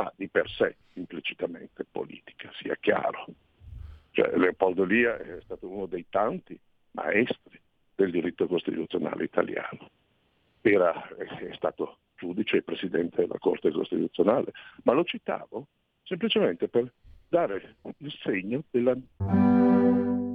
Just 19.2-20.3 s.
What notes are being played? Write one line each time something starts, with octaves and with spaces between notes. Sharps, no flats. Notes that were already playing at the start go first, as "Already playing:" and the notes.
Already playing: G2
G3 B3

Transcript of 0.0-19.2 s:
fa di per sé implicitamente politica, sia chiaro. Cioè, Leopoldo Lia è stato uno dei tanti maestri del diritto costituzionale italiano. Era, è stato giudice e presidente della Corte Costituzionale, ma lo citavo semplicemente per dare il segno della